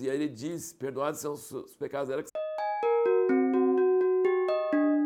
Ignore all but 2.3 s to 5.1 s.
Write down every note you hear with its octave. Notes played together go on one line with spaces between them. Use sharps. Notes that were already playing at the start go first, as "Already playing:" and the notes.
D#5
G#5
A#4
F#4
C4
F#4
F#4
F#4
G4
D#5
D4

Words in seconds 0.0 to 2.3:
e aí ele diz: Perdoados são os pecados dela, que